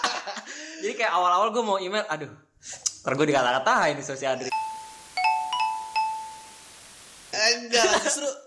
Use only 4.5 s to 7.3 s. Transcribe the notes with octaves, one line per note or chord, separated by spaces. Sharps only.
A5
F#5
A5
B5
A5
A5